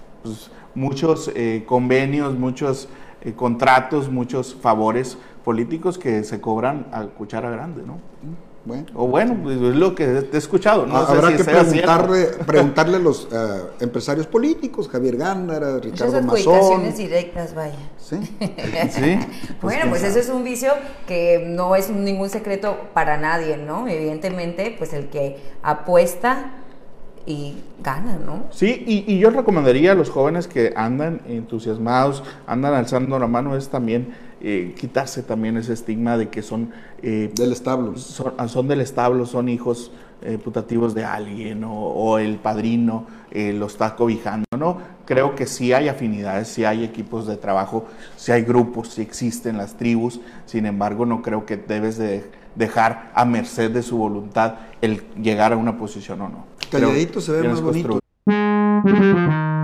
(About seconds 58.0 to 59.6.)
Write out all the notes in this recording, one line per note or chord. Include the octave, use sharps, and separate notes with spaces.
G#3
G3
G#3
G3
F3
D#3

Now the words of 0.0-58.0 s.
pues muchos eh, convenios, muchos eh, contratos, muchos favores políticos que se cobran a cuchara grande, ¿no? Bueno, O bueno, pues es lo que te he escuchado, ¿no? sé habrá si que preguntarle, preguntarle a los eh, empresarios políticos, Javier Gándara, Ricardo Esas Mazón. adjudicaciones directas, vaya. ¿sí? Sí. bueno, quién pues sabe. eso es un vicio que no es ningún secreto para nadie, ¿no? Evidentemente, pues el que apuesta y gana, ¿no? Sí, y, y yo recomendaría a los jóvenes que andan entusiasmados, andan alzando la mano, es también eh, quitarse también ese estigma de que son, eh, Del establo. son, son del establo, son hijos eh, putativos de alguien o, o el padrino eh, lo está cobijando, ¿no? Creo que sí hay afinidades, sí hay equipos de trabajo, sí hay grupos, sí existen las tribus, sin embargo no creo que debes de dejar a merced de su voluntad el llegar a una posición o no. Calladito se ve más bonito.